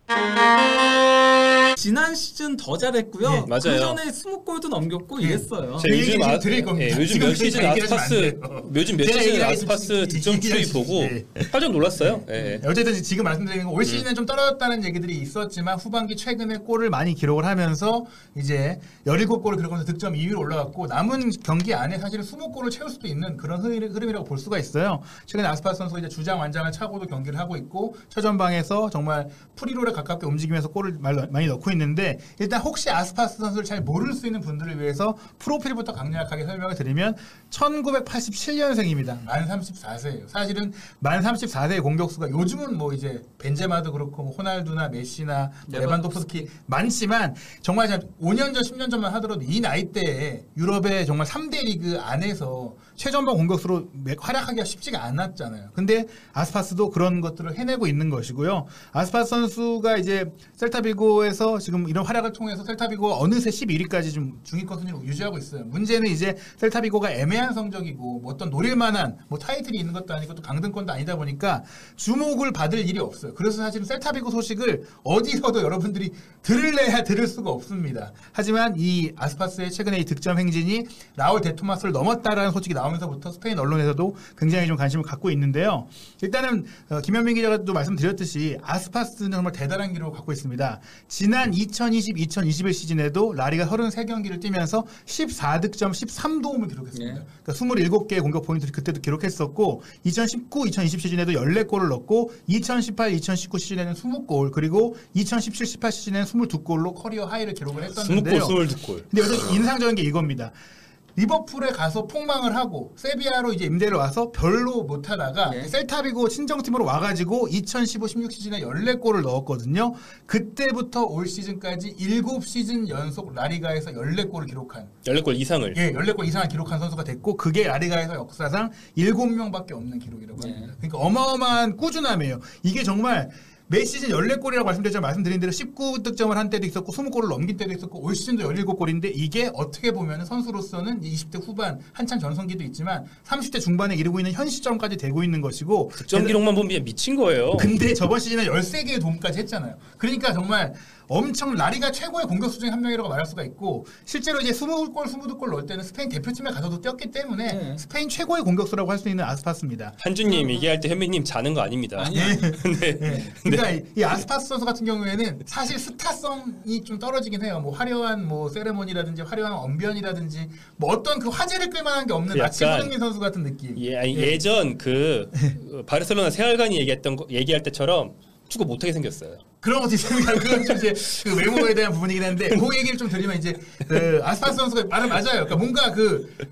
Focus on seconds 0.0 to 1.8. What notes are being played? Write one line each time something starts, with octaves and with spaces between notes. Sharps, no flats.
A#3
G#3
A#3
C4
C4